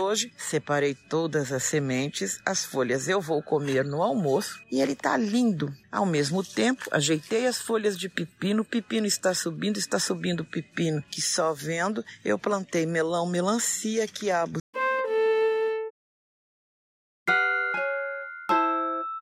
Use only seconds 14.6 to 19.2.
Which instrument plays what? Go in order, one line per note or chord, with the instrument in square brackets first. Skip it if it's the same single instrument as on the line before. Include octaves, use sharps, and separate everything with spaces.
[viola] C5
A4
[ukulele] G4 B4 F#5 [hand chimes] F6 F#6 C7
[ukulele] C#5 G#5
[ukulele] E4 C5 A5 [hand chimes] E6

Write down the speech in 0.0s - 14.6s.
hoje. Separei todas as sementes, as folhas eu vou comer no almoço e ele está lindo. Ao mesmo tempo, ajeitei as folhas de pepino, o pepino está subindo, está subindo o pepino, que só vendo eu plantei melão, melancia, quiabo,